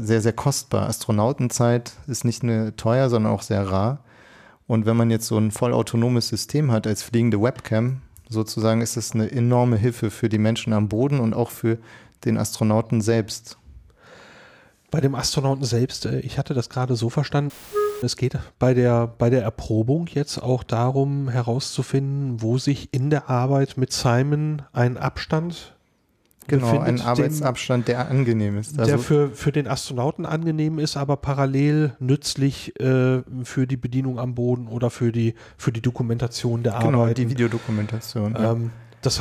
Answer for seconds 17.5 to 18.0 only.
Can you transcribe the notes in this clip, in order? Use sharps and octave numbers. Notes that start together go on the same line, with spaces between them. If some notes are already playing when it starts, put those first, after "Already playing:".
G#4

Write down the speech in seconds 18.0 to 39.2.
es geht bei der, bei der Erprobung jetzt auch darum herauszufinden, wo sich in der Arbeit mit Simon ein Abstand Genau, ein Arbeitsabstand, der angenehm ist. Also der für, für den Astronauten angenehm ist, aber parallel nützlich äh, für die Bedienung am Boden oder für die, für die Dokumentation der Arbeit. Genau, die Videodokumentation. Ähm, ja. Das